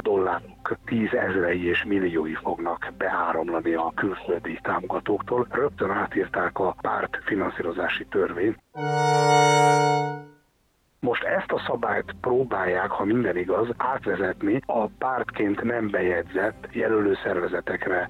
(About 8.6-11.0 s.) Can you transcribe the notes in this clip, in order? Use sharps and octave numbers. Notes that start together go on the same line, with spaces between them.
D3 A#4 F#5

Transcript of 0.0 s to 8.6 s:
dollárok tízezrei és milliói fognak beáramlani a külföldi támogatóktól. Rögtön átírták a párt finanszírozási törvényt.